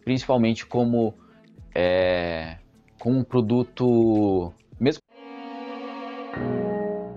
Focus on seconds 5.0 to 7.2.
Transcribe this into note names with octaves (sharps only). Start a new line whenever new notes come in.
A#3 B3 C#4
B1 G#3 A#6